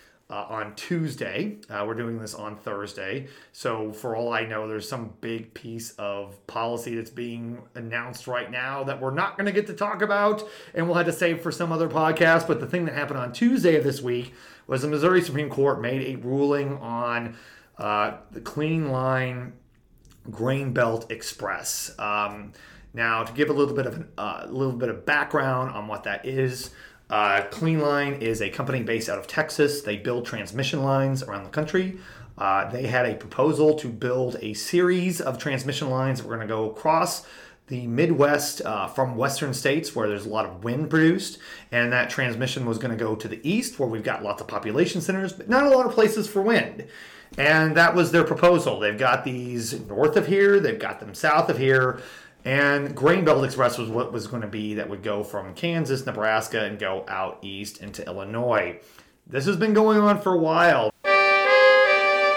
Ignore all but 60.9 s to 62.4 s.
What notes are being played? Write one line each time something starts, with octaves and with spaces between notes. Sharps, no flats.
G4 D5
G#4 C5
G4 D5